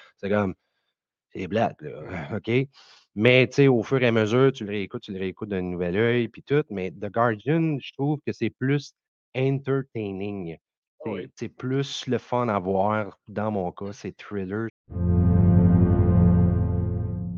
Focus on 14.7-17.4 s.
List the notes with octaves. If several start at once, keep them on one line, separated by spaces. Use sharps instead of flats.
G1 F2 A2 F3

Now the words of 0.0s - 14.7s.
c'est comme, c'est blague, là, OK? Mais, tu sais, au fur et à mesure, tu le réécoutes, tu le réécoutes d'un nouvel œil, puis tout. Mais The Guardian, je trouve que c'est plus entertaining. Oui. C'est plus le fun à voir, dans mon cas, c'est thriller.